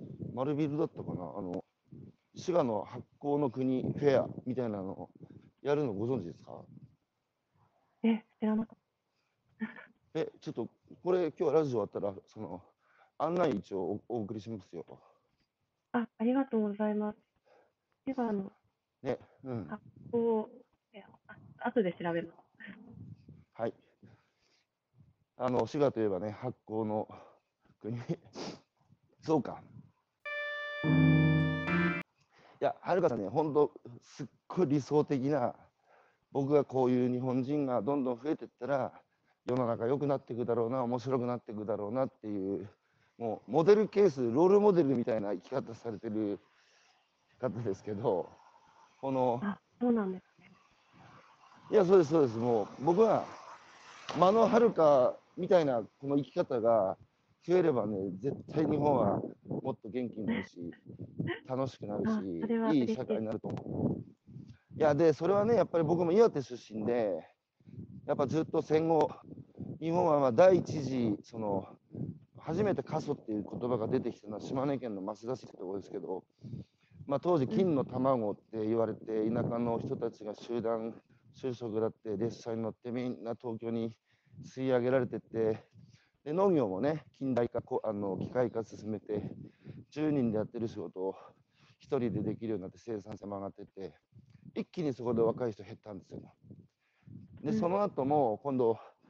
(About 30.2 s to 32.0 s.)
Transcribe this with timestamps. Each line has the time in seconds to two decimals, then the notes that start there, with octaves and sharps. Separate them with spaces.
30.25 D5
30.84 F2 D#3
31.67 F3 D4 E4 D7